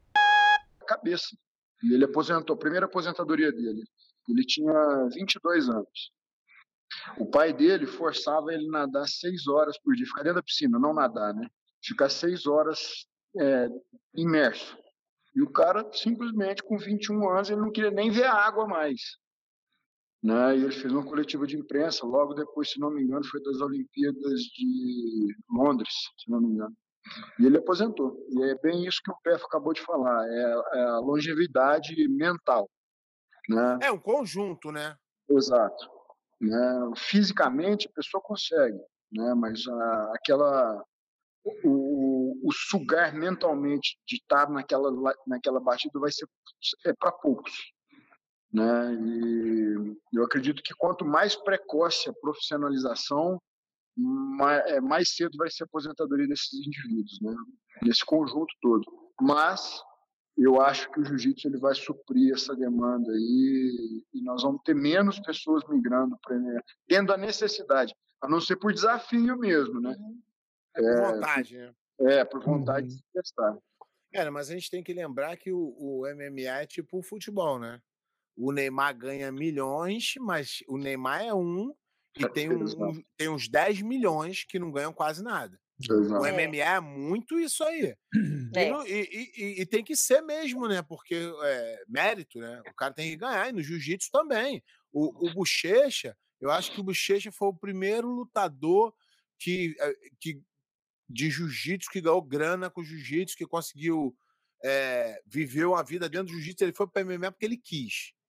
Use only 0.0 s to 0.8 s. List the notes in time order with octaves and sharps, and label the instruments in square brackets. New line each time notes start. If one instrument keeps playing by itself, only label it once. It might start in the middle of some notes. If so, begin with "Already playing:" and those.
[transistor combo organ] G#5